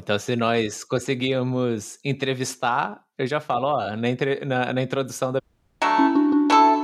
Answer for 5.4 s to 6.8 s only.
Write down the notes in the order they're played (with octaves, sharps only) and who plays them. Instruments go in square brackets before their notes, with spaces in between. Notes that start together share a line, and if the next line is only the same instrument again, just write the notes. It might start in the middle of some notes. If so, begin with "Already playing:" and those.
[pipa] F#3 A3 D4
[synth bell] C#4 E4
D4 F#4
D4 F#4
[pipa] A3 E4 A4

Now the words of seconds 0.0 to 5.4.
Então se nós conseguirmos entrevistar, eu já falo, ó, na, entre, na, na introdução da